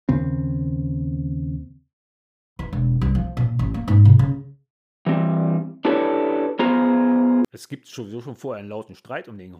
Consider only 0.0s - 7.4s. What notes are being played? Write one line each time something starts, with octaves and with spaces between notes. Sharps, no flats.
D#2 C#3 C4
E3
E1
C2
F3
A#2
A1
A#3
G#2
C3
C#3
E3 G3 C4
D4 E4 G4 A4 B4 C#5
B3 F4 G#4 C5 A#5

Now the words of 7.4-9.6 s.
es gibt sowieso schon vorher einen lauten Streit um den